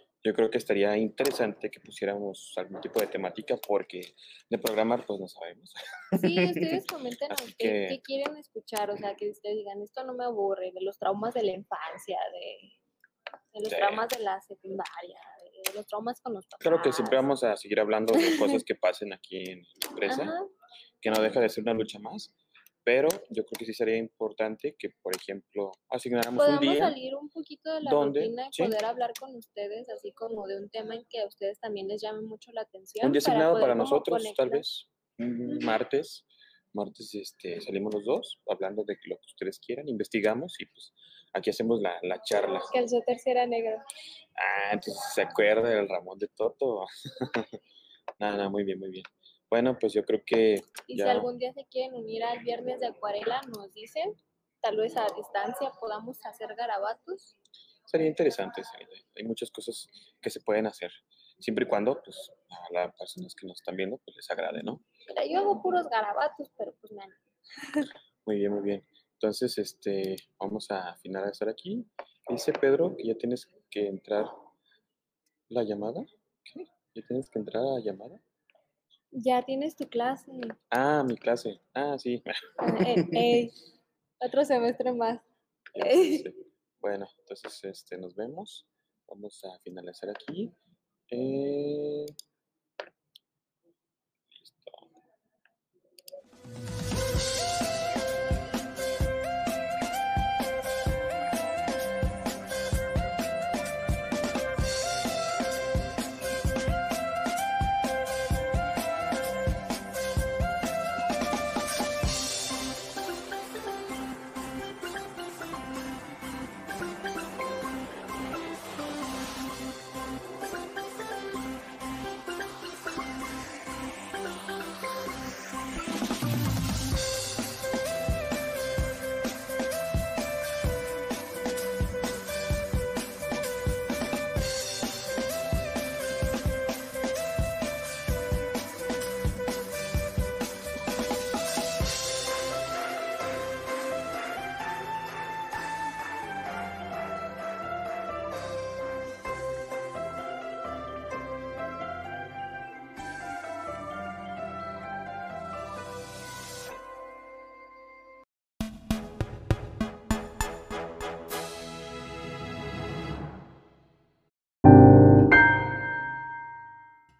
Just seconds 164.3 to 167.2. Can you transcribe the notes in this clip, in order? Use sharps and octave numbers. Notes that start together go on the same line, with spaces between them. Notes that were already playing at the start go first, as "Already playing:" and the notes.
G#1 C3 D4 G5
A#5 G6 C7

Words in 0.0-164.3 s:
Yo creo que estaría interesante que pusiéramos algún tipo de temática porque de programar pues no sabemos. Sí, ustedes comenten que- qué quieren escuchar, o sea, que ustedes digan, esto no me aburre, de los traumas de la infancia, de, de los Sí. traumas de la secundaria, de, de los traumas con los papás. Creo que siempre vamos a seguir hablando de cosas que pasen aquí en la empresa. Ajá, que no deja de ser una lucha más, pero yo creo que sí sería importante que, por ejemplo, asignáramos un Podemos día. salir un poquito de la ¿Dónde? rutina y Sí. poder hablar con ustedes, así como de un tema en que a ustedes también les llame mucho la atención. Un día asignado para como nosotros, tal conectar. vez, un Ujú. martes. Martes este, salimos los dos hablando de lo que ustedes quieran, investigamos y pues aquí hacemos la, la charla. Que el suéter era negro. Ah, entonces se acuerda del Ramón de Toto. Nada, nada, muy bien, muy bien. Bueno, pues yo creo que Y Ya. si algún día se quieren unir al viernes de acuarela, nos dicen, tal vez a distancia podamos hacer garabatos. sería interesante. Hay muchas cosas que se pueden hacer, siempre y cuando pues, a las personas que nos están viendo pues, les agrade, ¿no? Mira, yo hago puros garabatos, pero pues me animo. Muy bien, muy bien. Entonces, este, vamos a finalizar aquí. Dice Pedro que ya tienes que entrar la llamada. ¿Qué? ¿Ya tienes que entrar a la llamada? Ya tienes tu clase. Ah, mi clase. Ah, sí. Eh, otro semestre más. Este, Bueno, entonces este, nos vemos. Vamos a finalizar aquí. Eh,